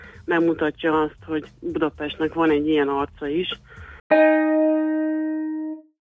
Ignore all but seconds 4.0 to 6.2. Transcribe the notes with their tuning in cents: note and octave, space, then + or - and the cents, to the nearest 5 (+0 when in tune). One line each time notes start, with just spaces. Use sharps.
D#4 +5 D#5 +0 G#5 -30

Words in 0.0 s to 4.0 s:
megmutatja azt, hogy Budapestnek van egy ilyen arca is,